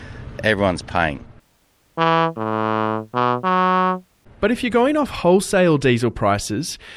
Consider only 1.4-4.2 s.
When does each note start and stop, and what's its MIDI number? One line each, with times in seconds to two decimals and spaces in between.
1.98 2.26 52
2.37 3.00 45
3.14 3.35 47
3.44 3.93 54